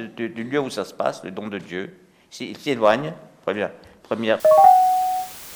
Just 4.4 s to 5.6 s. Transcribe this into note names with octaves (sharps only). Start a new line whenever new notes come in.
D#5
C#6
G5
F#5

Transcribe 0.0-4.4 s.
du lieu où ça se passe, le don de Dieu, il s'éloigne, premier,